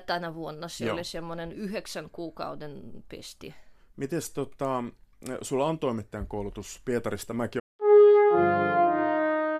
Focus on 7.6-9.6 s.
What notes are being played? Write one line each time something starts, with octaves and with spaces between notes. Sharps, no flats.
G#4
G2 D3 F3 F4
D#4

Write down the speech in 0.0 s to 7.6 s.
tänä vuonna se Joo. oli semmoinen yhdeksän kuukauden pesti. Mites tota, sulla on toimittajan koulutus Pietarista. Mäkin